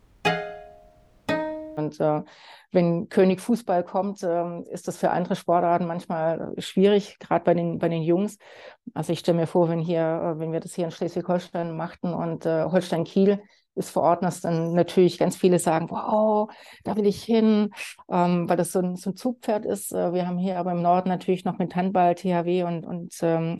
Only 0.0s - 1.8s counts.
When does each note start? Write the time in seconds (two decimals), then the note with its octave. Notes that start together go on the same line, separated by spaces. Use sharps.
0.25 G#4 D#5 F5 F#5
1.29 D#4